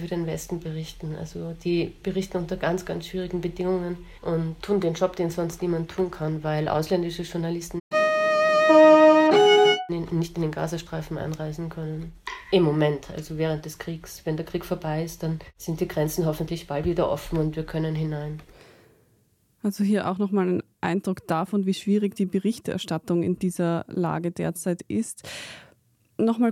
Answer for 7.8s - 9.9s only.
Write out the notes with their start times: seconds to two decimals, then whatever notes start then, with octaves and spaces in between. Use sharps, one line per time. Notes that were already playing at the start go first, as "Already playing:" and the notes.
7.93 D#5
8.70 D#4
9.33 G#4 F#5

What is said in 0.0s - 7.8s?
für den Westen berichten. Also die berichten unter ganz, ganz schwierigen Bedingungen und tun den Job, den sonst niemand tun kann, weil ausländische Journalisten